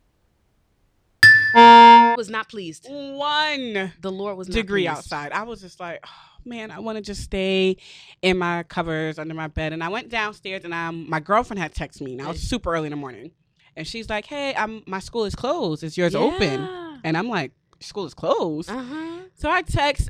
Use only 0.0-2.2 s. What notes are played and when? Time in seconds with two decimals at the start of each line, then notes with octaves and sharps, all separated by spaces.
1.23 A6
1.56 A#3